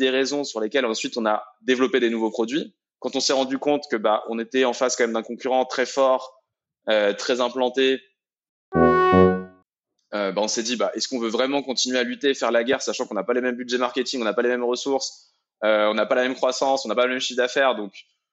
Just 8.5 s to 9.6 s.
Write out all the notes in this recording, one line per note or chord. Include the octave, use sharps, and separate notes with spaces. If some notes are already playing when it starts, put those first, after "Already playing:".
E2 F#4
F#2